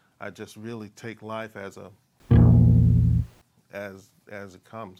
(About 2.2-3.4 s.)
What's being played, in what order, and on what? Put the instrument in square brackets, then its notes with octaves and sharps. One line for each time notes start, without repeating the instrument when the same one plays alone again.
[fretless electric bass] A#1 E2 A#2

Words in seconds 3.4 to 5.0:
as as it comes.